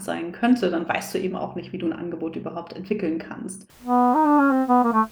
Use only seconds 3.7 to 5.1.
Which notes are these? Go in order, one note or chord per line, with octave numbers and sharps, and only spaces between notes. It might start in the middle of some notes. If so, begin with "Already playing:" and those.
B3
D#4
D4
C#4
C4
B3
A#3
A3